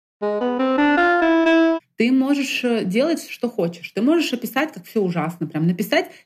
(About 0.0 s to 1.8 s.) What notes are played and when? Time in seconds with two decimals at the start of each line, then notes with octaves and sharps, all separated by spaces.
0.22 G#3
0.40 B3
0.59 C4
0.77 D4
0.97 F4
1.22 E4
1.46 E4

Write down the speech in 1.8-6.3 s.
Ты можешь делать, что хочешь. Ты можешь описать, как все ужасно, прям написать